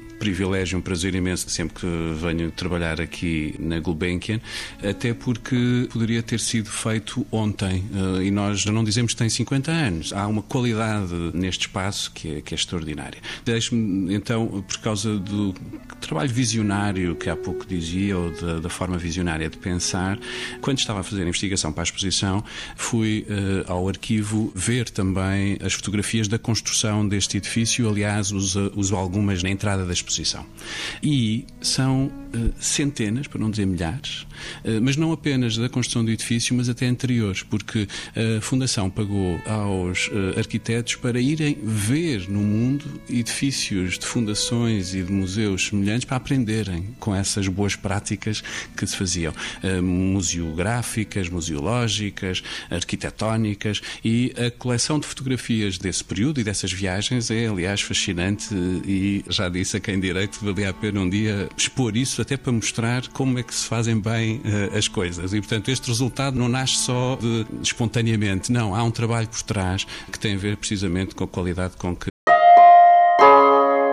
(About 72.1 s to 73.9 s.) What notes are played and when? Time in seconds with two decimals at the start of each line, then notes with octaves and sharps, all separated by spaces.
72.27 D#5 F5
72.57 C6
73.19 C#4 G#4 B5 C6